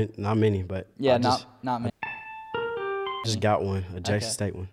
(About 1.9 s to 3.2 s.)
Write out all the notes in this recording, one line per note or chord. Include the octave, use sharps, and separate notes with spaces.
A5
A#4
G4
C6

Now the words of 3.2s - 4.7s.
I just got one, a Jackson okay. State one.